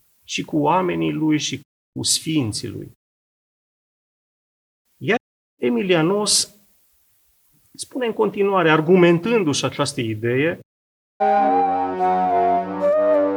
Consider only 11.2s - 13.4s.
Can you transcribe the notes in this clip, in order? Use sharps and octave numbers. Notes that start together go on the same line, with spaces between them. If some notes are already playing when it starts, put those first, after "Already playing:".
Already playing: G#3 G5
F#2
F#3
F#2 F#5
F#3 F5
G2
D5
G2 D#5
D5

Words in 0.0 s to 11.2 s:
și cu oamenii Lui și cu Sfinții Lui. Iar Emilianos spune în continuare, argumentându-și această idee,